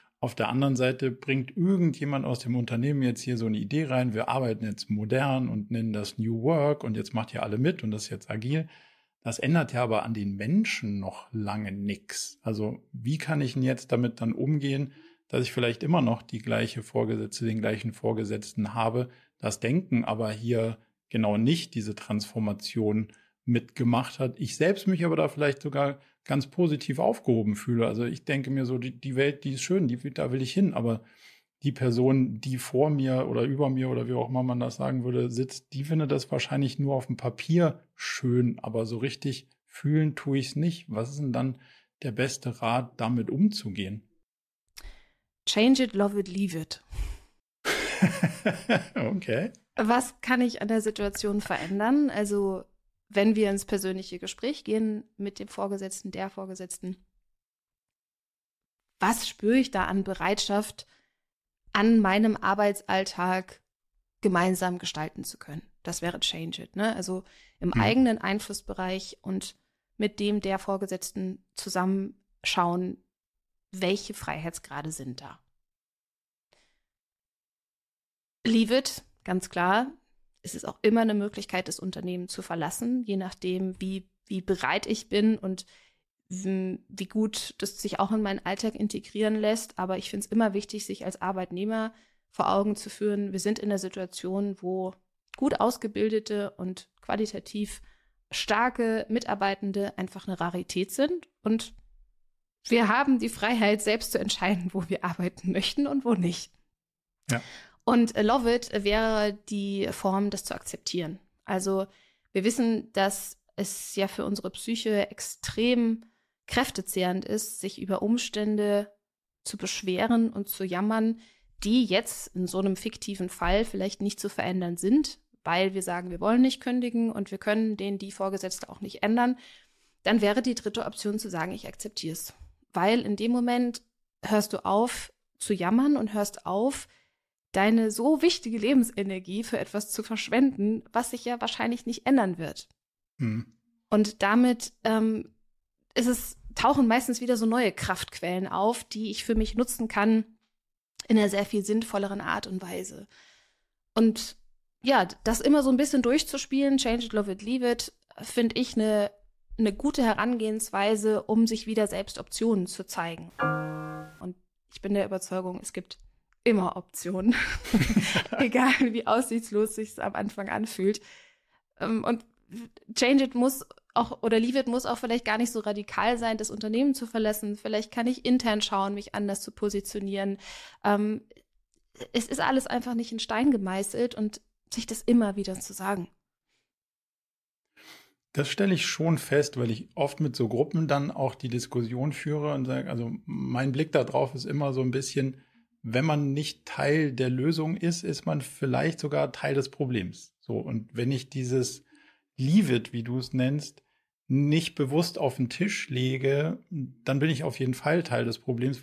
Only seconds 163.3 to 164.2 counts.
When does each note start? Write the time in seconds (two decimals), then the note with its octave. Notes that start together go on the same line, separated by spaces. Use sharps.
163.39 D#3 C5 F#5 D6 F6 G#6